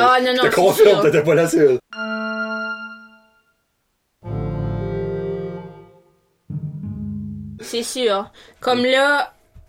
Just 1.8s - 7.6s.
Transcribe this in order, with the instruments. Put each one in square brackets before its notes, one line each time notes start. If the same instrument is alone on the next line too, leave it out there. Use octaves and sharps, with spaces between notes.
[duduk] A3 [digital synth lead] F6
[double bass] A1 D3 [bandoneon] F3
[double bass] D#3 [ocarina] G4
[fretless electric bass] D3 D#3 G3
D2 G2 G#3